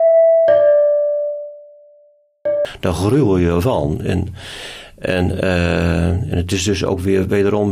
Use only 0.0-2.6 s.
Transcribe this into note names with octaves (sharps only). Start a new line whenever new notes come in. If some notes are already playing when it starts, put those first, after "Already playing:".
Already playing: E5
D5
D5